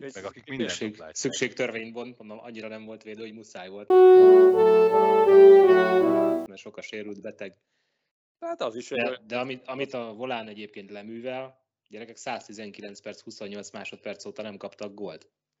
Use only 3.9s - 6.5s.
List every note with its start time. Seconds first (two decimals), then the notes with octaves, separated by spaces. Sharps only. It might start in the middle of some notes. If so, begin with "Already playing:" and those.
Already playing: F#4
4.15 A2 G3
4.52 A2 F#3 A4
4.90 A2 G3 A4
5.26 A2 G3 G4
5.63 A2 F#3 F#4
6.01 B2 G3 E4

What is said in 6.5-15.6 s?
mert sok a sérült beteg. Hát az is, De, de amit, amit a volán egyébként leművel, gyerekek 119 perc, 28 másodperc óta nem kaptak gólt.